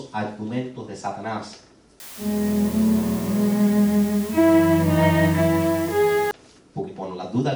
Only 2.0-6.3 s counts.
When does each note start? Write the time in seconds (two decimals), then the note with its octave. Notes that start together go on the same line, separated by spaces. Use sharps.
2.21 E2 B2 F#3 G#3
2.73 A3
3.26 G#3
4.32 F#2 E3 E4
4.85 D#4
5.37 E4
5.90 G#4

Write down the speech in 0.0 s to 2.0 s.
los argumentos de Satanás.